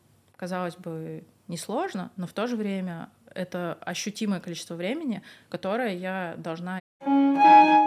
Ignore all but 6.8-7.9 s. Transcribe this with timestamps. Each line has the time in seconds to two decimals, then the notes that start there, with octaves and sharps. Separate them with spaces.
7.03 C#4
7.37 D#4 G#5